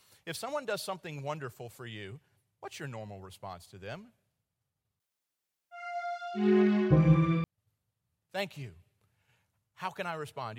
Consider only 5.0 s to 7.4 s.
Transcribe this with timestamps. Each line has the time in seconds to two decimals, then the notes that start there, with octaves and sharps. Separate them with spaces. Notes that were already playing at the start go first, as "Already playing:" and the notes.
5.70 F5
6.33 G#3 F#4
6.90 C#2 D#3 E3 C5 D6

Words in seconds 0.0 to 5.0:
If someone does something wonderful for you, what's your normal response to them?